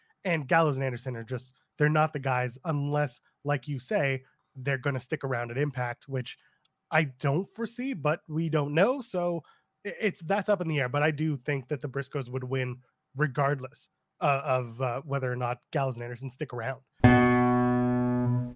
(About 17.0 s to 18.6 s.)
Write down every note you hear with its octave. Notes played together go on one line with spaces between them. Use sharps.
B2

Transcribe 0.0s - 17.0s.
And Gallows and Anderson are just they're not the guys unless, like you say, they're going to stick around at Impact, which I don't foresee, but we don't know. So it's that's up in the air. But I do think that the Briscoes would win regardless uh, of uh, whether or not Gallows and Anderson stick around.